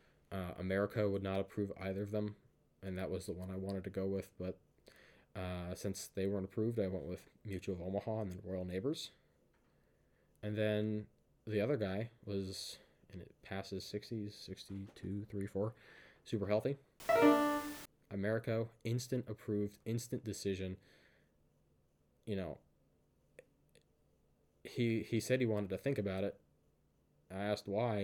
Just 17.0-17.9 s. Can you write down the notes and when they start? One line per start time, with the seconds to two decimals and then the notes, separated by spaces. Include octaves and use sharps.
17.09 E5
17.15 A#4
17.22 D4